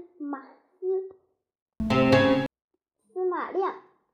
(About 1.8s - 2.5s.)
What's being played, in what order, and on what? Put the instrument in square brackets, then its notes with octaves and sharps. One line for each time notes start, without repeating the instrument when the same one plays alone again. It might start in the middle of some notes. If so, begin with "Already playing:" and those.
Already playing: [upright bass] A3
[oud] C3 C4
C#3 C#4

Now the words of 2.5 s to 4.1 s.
司马亮